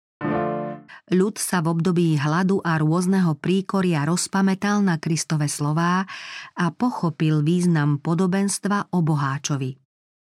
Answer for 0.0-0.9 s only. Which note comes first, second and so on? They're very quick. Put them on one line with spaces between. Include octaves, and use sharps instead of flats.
D3 F3 A3 D4 F4